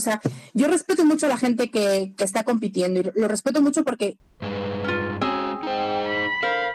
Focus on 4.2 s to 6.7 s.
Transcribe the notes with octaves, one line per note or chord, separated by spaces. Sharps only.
G2 G#3 B4
C#4 F4
G#3 C4 C#4 F#4 G#4 G#5
G#3 D#4 C5 G5
B5
D3 A#4 C5 F5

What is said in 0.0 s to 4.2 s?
O sea, yo respeto mucho a la gente que, que está compitiendo y lo respeto mucho porque,